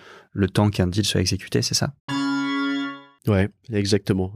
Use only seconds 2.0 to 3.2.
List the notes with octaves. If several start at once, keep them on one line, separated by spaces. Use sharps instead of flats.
C#3 B5 C#6 F6 G#6 A6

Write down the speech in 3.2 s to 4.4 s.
Ouais, exactement.